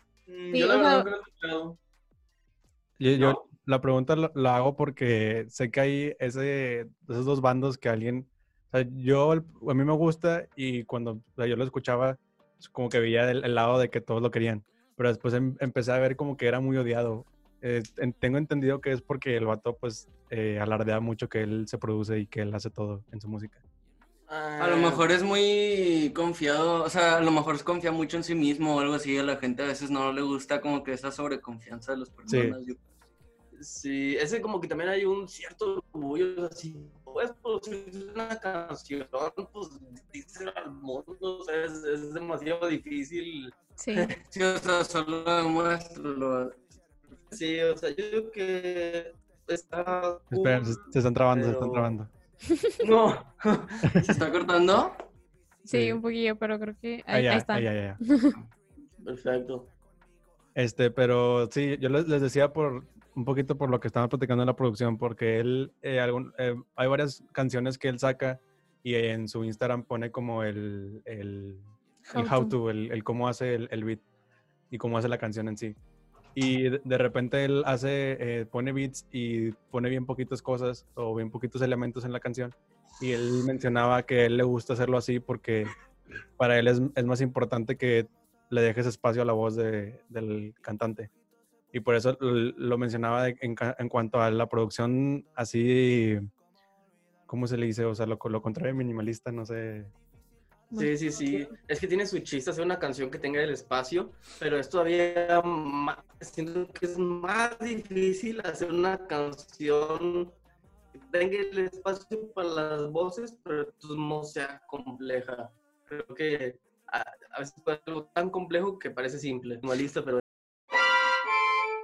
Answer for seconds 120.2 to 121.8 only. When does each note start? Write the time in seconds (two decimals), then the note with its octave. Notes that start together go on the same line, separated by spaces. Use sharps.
120.72 C5 B5 D6 F6
121.27 A4 C6 D7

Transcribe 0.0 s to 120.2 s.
Mm, Sí, yo la verdad sea- nunca lo he escuchado. Yo, yo No. la pregunta la, la hago porque sé que hay ese, esos dos bandos que alguien, o sea, yo, a mí me gusta y cuando o sea, yo lo escuchaba, es como que veía el, el lado de que todos lo querían, pero después em- empecé a ver como que era muy odiado. Eh, en- tengo entendido que es porque el vato pues eh, alardea mucho que él se produce y que él hace todo en su música. A lo mejor es muy confiado, o sea, a lo mejor confía mucho en sí mismo o algo así, a la gente a veces no le gusta como que esa sobreconfianza de las personas. yo- Sí, ese como que también hay un cierto orgullo, así, pues, producir una canción, pues, díselo al mundo, o sea, es, es demasiado difícil. Sí. Sí, o sea, solo demuéstralo. Sí, o sea, yo digo que está... Espera, se, se están trabando, se están trabando. No, ¿Se está cortando? Sí, Sí. un poquillo, pero creo que Ah, ahí, ya, ahí está. ah, ya, ya, ya. perfecto. Este, pero sí, yo les, les decía por un poquito por lo que estaban platicando en la producción, porque él, eh, algún- eh, hay varias canciones que él saca y en su Instagram pone como el, el, el How how to, el, el cómo hace el, el beat y cómo hace la canción en sí. Y de, repente él hace, eh, pone beats y pone bien poquitas cosas o bien poquitos elementos en la canción. Y él mencionaba que a él le gusta hacerlo así porque para él es, es más importante que le dejes espacio a la voz de- del cantante. Y por eso lo mencionaba de- en, en cuanto a la producción así, ¿cómo se le dice? O sea, lo, lo contrario minimalista, no sé. Sí, sí, sí. Es que tiene su chiste hacer una canción que tenga el espacio, pero es todavía más, siento que es más difícil hacer una canción que tenga el espacio para las voces, pero modos sea compleja. Creo que a, a veces puede ser algo tan complejo que parece simple, minimalista, pero